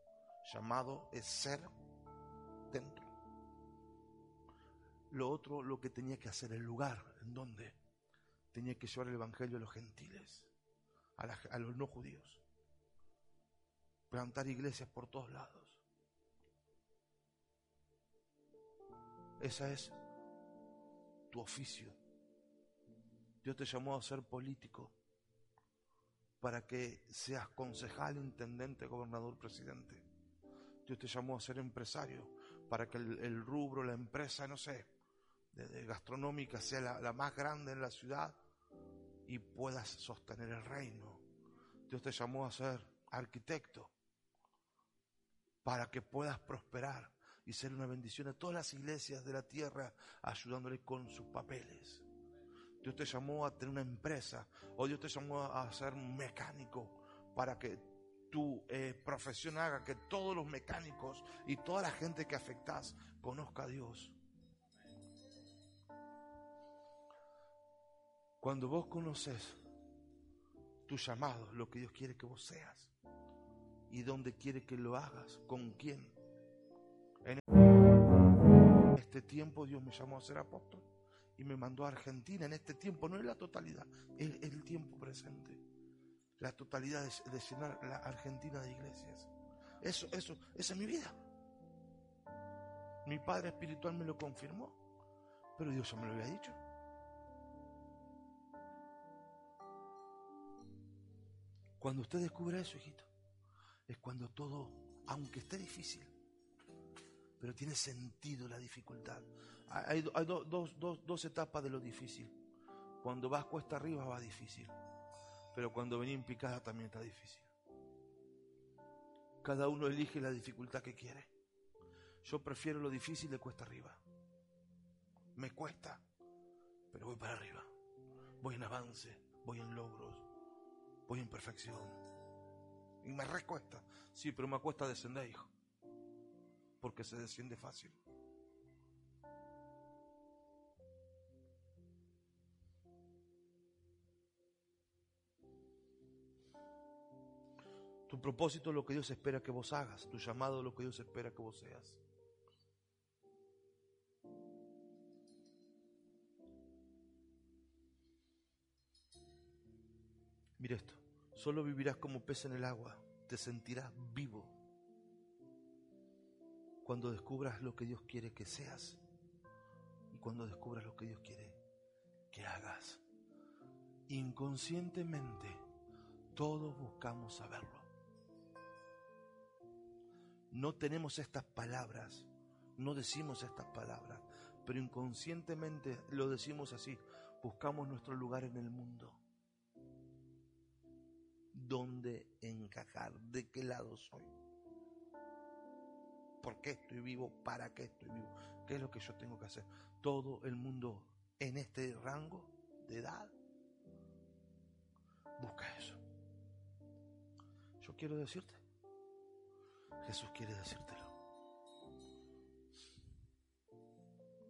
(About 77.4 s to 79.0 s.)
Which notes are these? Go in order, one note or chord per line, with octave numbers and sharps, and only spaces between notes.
D#2 A2 G3
F#2
F#1 E2 D3 G#3